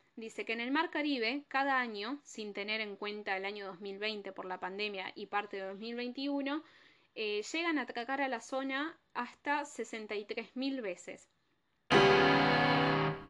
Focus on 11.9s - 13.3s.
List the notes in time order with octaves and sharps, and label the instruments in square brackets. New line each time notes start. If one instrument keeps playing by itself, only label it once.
[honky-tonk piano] C#2 G3 [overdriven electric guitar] D#3 C#4 [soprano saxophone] B3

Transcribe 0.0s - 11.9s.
Dice que en el Mar Caribe, cada año, sin tener en cuenta el año 2020 por la pandemia y parte de 2021, eh, llegan a atracar a la zona hasta 63.000 veces.